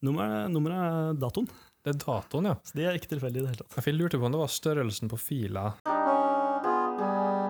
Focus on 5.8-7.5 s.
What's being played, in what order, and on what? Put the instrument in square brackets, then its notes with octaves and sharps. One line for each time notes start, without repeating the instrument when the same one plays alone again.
[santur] G3 D4 D#4
[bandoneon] C#4
[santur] B3 G#4 [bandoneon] F4
[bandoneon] G3 [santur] G#4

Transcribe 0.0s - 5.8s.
Nummeret, er datoen, Det er datoen, ja. så det er ikke tilfeldig i det hele tatt. Jeg lurte på om det var størrelsen på fila